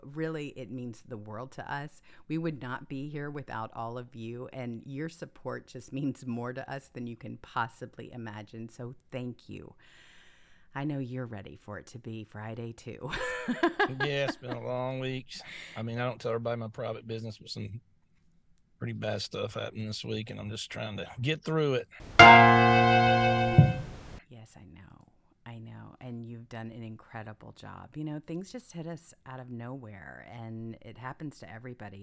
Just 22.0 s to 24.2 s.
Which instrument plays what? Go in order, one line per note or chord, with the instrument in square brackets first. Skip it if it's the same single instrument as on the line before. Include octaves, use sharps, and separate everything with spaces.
[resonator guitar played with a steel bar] A#2 [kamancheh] C5 F#5 [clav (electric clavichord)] F5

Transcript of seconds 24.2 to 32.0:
yes, I know. I know. And you've done an incredible job. You know, things just hit us out of nowhere and it happens to everybody.